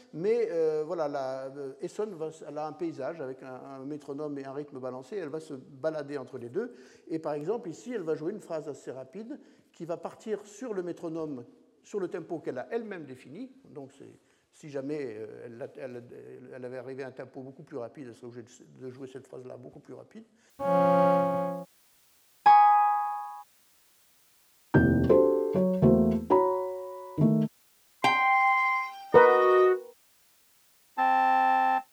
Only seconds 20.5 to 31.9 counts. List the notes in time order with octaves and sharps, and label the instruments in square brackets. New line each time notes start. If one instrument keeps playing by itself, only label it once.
[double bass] F3 C#4
[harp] G#5 B5 C#6 D#6
[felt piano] F1 D#2 E4 G6
D4 F#4 G4 A4 C5
F#3 C#5
E2 A3 A#3 F#4 C5
F#4 C#5 A#5 B5
D#3 A3
[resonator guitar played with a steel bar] G5 [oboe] C6
[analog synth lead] F#4 [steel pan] A#4 B4 [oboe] D#5
[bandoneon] C4 A5